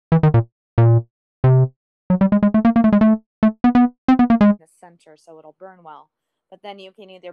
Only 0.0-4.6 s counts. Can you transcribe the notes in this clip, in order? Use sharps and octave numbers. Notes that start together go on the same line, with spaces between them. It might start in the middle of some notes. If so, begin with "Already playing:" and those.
E3
D#3
A#2
A#2
C3
F#3
G3
G#3
G#3
A3
A#3
A#3
A3
G#3
A3
A3
B3
B3
C4
B3
A#3
G#3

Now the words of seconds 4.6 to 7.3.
the center so it'll burn well but then you can either